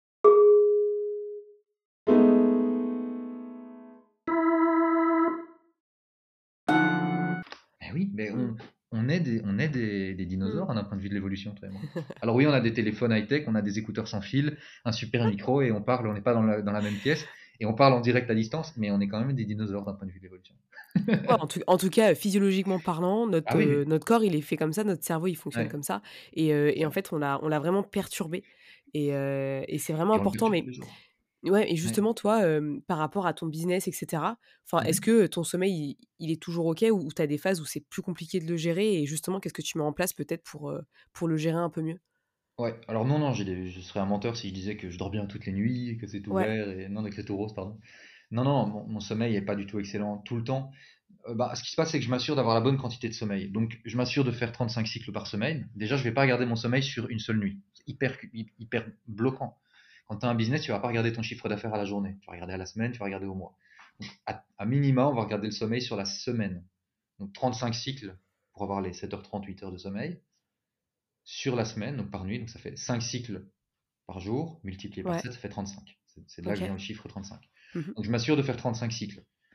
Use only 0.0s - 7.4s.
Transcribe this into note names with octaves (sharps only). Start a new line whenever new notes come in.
G#4
G#3 A3 B3 D#4
E4
F#2 D3 F3 D#4 F#5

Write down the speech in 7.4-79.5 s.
Mais oui, mais on, mm on est des, on est des, dinosaures mm. d'un point de vue de l'évolution, toi Alors oui, on a des téléphones high-tech, on a des écouteurs sans fil, un super micro et on parle, on n'est pas dans la, dans la, même pièce et on parle en direct à distance, mais on est quand même des dinosaures d'un point de vue de l'évolution. en, tout, cas, physiologiquement parlant, notre, ah euh, notre corps, il est fait comme ça, notre cerveau, il fonctionne comme ça. Et, euh, et, en fait, on l'a on vraiment perturbé. Et, euh, et c'est vraiment important, mais Ouais, et justement, toi, par rapport à ton business, etc., enfin, est-ce mmh que ton sommeil, il, est toujours OK ou, tu as des phases où c'est plus compliqué de le gérer Et justement, qu'est-ce que tu mets en place peut-être pour, pour le gérer un peu mieux? Ouais, alors non, non, je serais un menteur si je disais que je dors bien toutes les nuits, que c'est tout vert, et non, avec c'est tout rose, pardon. Non, non, mon, sommeil est pas du tout excellent tout le temps. bah, ce qui se passe, c'est que je m'assure d'avoir la bonne quantité de sommeil. Donc, je m'assure de faire 35 cycles par semaine. Déjà, je vais pas regarder mon sommeil sur une seule nuit. C'est hyper, hyper bloquant. Quand tu as un business, tu vas pas regarder ton chiffre d'affaires à la journée. Tu vas regarder à la semaine, tu vas regarder au mois. à, minima, on va regarder le sommeil sur la semaine. Donc 35 cycles pour avoir les 7h30, 8h de sommeil sur la semaine, donc par nuit. Donc ça fait 5 cycles par jour, multiplié par 7, ça fait 35. C'est de là que vient le chiffre 35. Mhm. Donc je m'assure de faire 35 cycles.